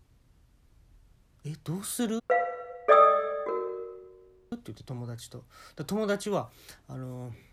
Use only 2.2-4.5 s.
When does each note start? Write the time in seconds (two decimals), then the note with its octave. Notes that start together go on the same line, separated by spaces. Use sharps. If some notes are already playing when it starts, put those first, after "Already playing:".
2.30 B4 F5
2.88 A4 D5 D#5 G5 D#6 E6
3.46 F#4 A#4